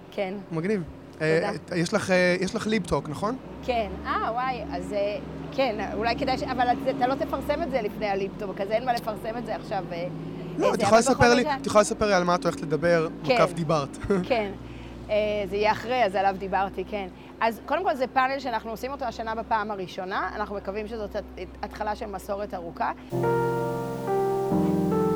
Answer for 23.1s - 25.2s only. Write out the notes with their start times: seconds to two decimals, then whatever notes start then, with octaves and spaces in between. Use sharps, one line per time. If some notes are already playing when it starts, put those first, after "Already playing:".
Already playing: C2 C3 F3 D5
23.23 A#4
24.07 G4
24.50 F2 D#3 G3
24.91 A4